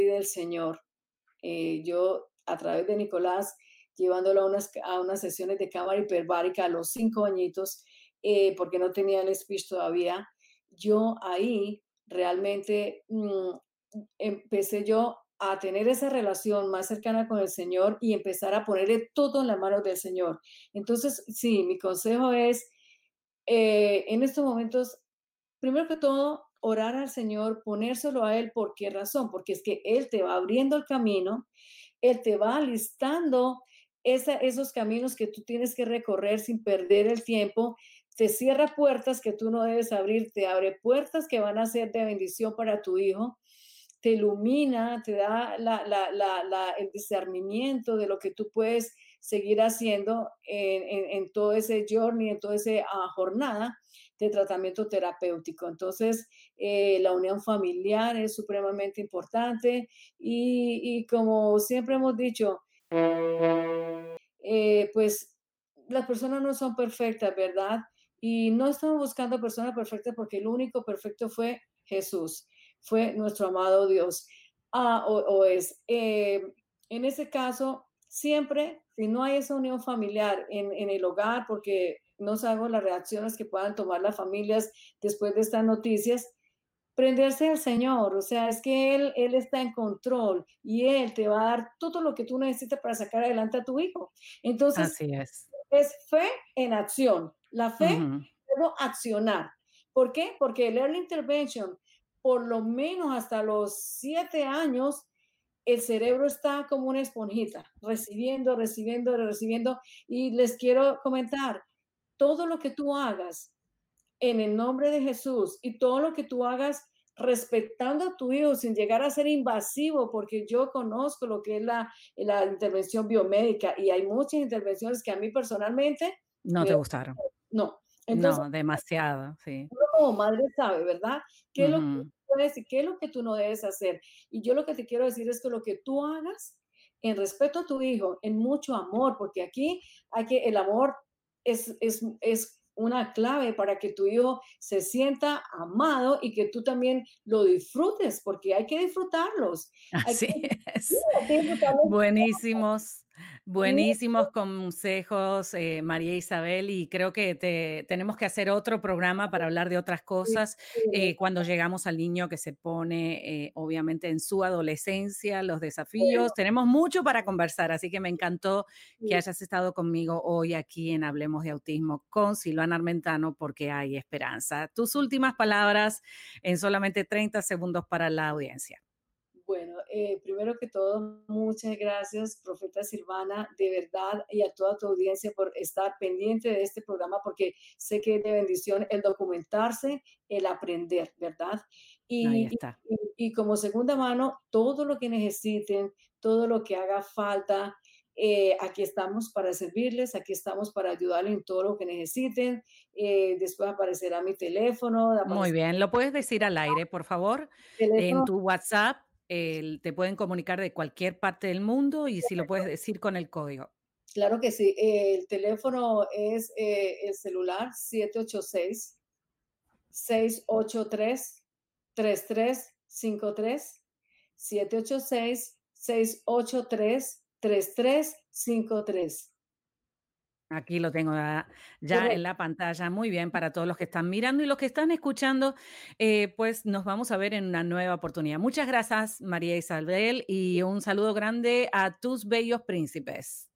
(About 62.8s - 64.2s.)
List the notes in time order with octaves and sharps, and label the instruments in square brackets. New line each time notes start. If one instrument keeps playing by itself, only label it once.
[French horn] E3
E3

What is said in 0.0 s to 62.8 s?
del Señor, eh, yo a través de Nicolás llevándolo a unas, a unas sesiones de cámara hiperbárica a los cinco añitos, eh, porque no tenía el speech todavía, yo ahí realmente mm, empecé yo a tener esa relación más cercana con el Señor y empezar a ponerle todo en las manos del Señor. Entonces, sí, mi consejo es, eh, en estos momentos, primero que todo, orar al Señor, ponérselo a Él. ¿Por qué razón? Porque es que Él te va abriendo el camino, Él te va alistando esos caminos que tú tienes que recorrer sin perder el tiempo te cierra puertas que tú no debes abrir, te abre puertas que van a ser de bendición para tu hijo, te ilumina, te da el discernimiento de lo que tú puedes seguir haciendo en, todo ese journey, en toda esa ah, jornada de tratamiento terapéutico. Entonces, eh, la unión familiar es supremamente importante y, como siempre hemos dicho,